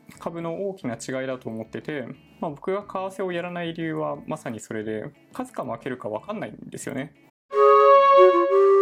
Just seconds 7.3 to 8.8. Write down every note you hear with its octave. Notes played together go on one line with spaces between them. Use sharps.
G#4 C#5
F#4
F4
G4